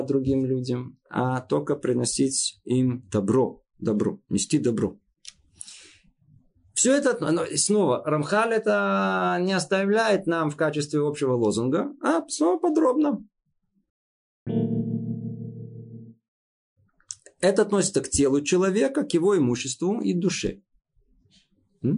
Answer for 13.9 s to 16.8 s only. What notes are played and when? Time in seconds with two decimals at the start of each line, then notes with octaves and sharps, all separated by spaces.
14.47 A#2 D#3 F#3 A3 A#3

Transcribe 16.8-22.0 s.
Это относится к телу человека, к его имуществу и душе.